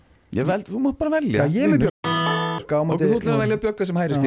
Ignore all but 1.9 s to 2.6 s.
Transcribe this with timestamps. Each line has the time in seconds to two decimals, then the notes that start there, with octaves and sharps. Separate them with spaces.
2.04 E3 B3
2.26 A4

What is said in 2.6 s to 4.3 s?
Bjögga á Og þú ætlar að velja Bjögga sem Já,